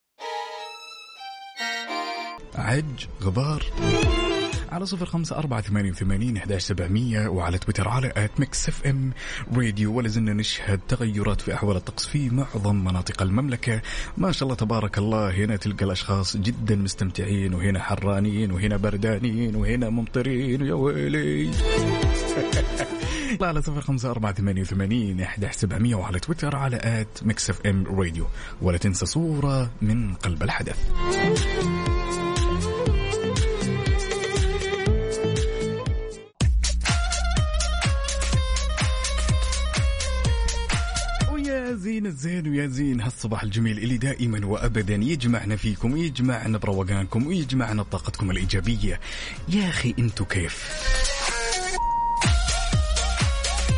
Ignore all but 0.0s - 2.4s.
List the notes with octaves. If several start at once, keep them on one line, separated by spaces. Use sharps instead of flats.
A4 A#4 D#5 G#5 B5
E6
G5
A#3 F6 G6 A#6 B6 C#7
A#3 D#4 F4 G4 C6 D7